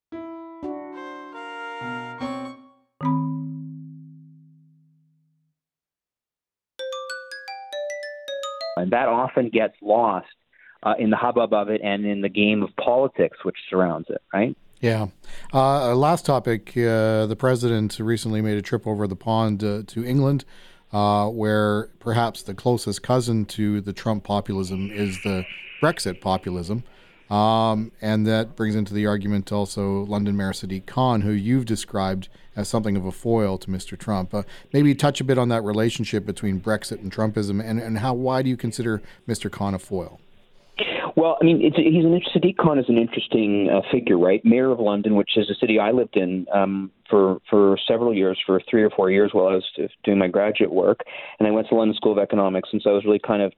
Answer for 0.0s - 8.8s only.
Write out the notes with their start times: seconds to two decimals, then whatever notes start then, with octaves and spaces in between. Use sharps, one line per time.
0.12 E4
0.63 D4 F#4
0.93 C5
1.34 A#4 F5
1.81 B2
2.20 B2 C4 C#5 C#6
3.01 D#3 C4 B5
6.79 C5
6.93 D6
7.10 F#6
7.32 G#6
7.48 G5
7.73 D5
7.90 B6
8.03 A6
8.28 C#5
8.43 D#6
8.61 E5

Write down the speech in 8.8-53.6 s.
And that often gets lost uh, in the hubbub of it and in the game of politics which surrounds it, right? Yeah. Uh, last topic uh, the president recently made a trip over the pond uh, to England, uh, where perhaps the closest cousin to the Trump populism is the Brexit populism. Um, and that brings into the argument also London Mayor Sadiq Khan, who you've described as something of a foil to Mr. Trump. Uh, maybe touch a bit on that relationship between Brexit and Trumpism, and, and how why do you consider Mr. Khan a foil? Well, I mean, he's an Sadiq Khan is an interesting uh, figure, right? Mayor of London, which is a city I lived in um, for for several years, for three or four years while I was doing my graduate work, and I went to London School of Economics, and so I was really kind of